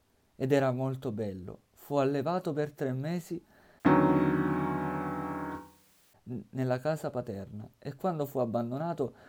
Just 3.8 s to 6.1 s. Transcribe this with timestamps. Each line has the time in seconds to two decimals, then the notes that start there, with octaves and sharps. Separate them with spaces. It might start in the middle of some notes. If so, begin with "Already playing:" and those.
3.85 E2 D3 D#3 F#3 C#4 D#4